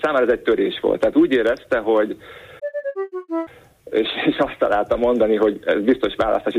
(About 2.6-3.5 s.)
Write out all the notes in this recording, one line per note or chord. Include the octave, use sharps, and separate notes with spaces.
D5
D5
C#5
G4
F#4
E4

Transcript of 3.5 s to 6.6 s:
és, és azt találta mondani, hogy ez biztos választási